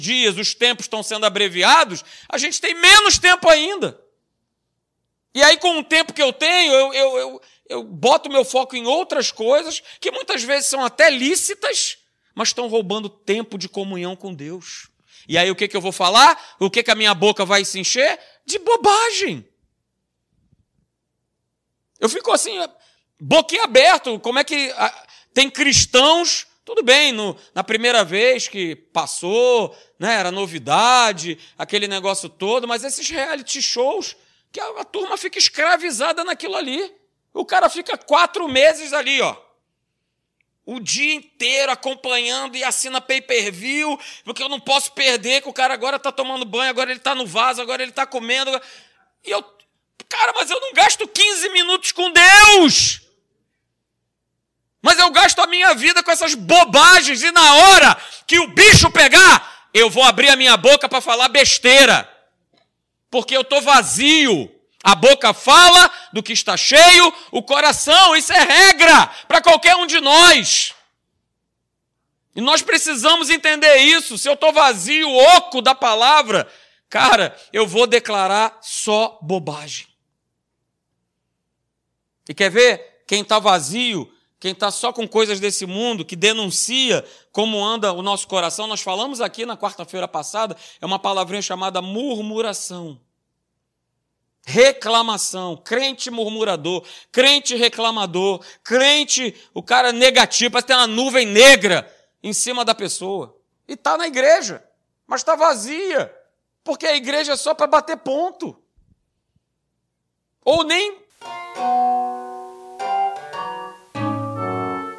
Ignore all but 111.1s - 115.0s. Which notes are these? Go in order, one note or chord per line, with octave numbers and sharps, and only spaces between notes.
F4 A#4
F#3 B3 C5 F#5
G3 C5 F5 G5
D3
E3 F#3 A#5
A2 C#4 D#4 D6
F#2 A4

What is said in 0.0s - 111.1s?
dias, os tempos estão sendo abreviados, a gente tem menos tempo ainda. E aí, com o tempo que eu tenho, eu, eu, eu, eu boto meu foco em outras coisas que muitas vezes são até lícitas, mas estão roubando tempo de comunhão com Deus. E aí o que, que eu vou falar? O que, que a minha boca vai se encher? De bobagem. Eu fico assim, boquiaberto. Como é que tem cristãos tudo bem, no, na primeira vez que passou, né, era novidade, aquele negócio todo, mas esses reality shows, que a, a, turma fica escravizada naquilo ali. O cara fica quatro meses ali, ó. O dia inteiro acompanhando e assina pay-per-view, porque eu não posso perder que o cara agora está tomando banho, agora ele está no vaso, agora ele está comendo. E eu, cara, mas eu não gasto 15 minutos com Deus. Mas eu gasto a minha vida com essas bobagens e na hora que o bicho pegar, eu vou abrir a minha boca para falar besteira. Porque eu estou vazio. A boca fala do que está cheio, o coração, isso é regra para qualquer um de nós. E nós precisamos entender isso. Se eu estou vazio, oco da palavra, cara, eu vou declarar só bobagem. E quer ver? Quem está vazio quem está só com coisas desse mundo, que denuncia como anda o nosso coração, nós falamos aqui na quarta-feira passada, é uma palavrinha chamada murmuração. Reclamação, crente murmurador, crente reclamador, crente, o cara negativo, parece ter uma nuvem negra em cima da pessoa. E está na igreja, mas está vazia, porque a igreja é só para bater ponto. Ou nem